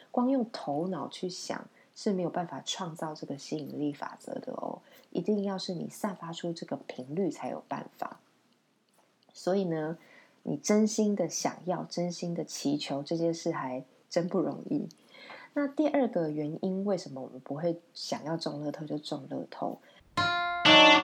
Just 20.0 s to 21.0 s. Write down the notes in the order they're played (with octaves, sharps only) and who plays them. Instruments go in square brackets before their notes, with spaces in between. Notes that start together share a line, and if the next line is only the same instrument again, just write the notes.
[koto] F4
[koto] F#3 [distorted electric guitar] D4 [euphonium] D#4